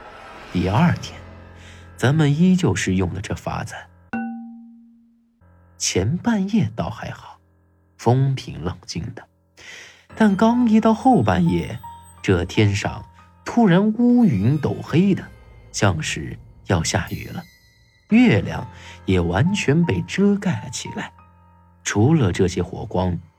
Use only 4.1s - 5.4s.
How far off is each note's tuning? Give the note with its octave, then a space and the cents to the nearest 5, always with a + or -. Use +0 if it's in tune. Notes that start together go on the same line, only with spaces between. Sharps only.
A#3 -5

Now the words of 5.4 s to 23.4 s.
前半夜倒还好，风平浪静的。但刚一到后半夜，这天上突然乌云斗黑的，像是要下雨了。月亮也完全被遮盖了起来，除了这些火光，